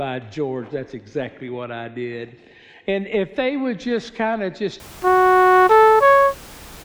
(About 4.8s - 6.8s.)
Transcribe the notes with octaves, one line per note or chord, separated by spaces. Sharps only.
F#4
A4
C#5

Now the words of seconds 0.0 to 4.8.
by George, that's exactly what I did. And if they would just kind of just